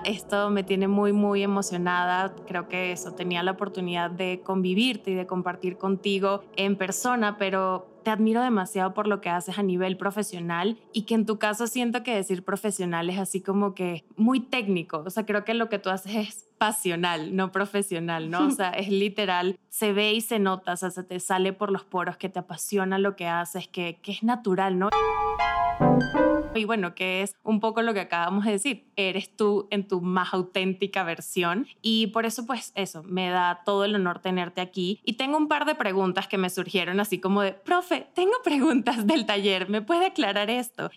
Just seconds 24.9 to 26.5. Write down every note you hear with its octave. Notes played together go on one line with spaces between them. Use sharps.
A4 G#5 B5 D6
F5 G#5 B5 C6
D3 F3 G3 B3 C4
G6
D4 D#4 B4 C5